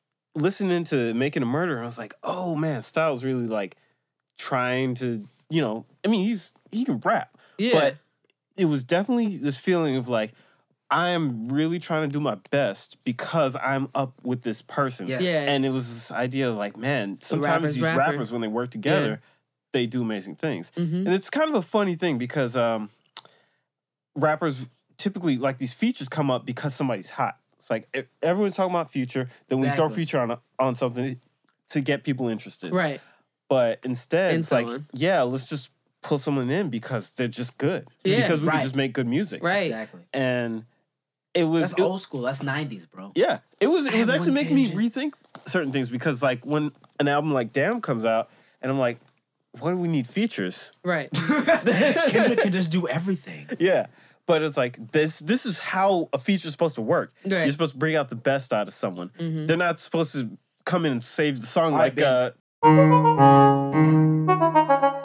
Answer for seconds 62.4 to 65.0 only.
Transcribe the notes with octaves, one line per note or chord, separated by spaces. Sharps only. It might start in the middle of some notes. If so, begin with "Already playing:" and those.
D#3 A#4
C#5
B4
A#4
C#3 G#4
D#3
F#4
E4
D#4
C#4
C#4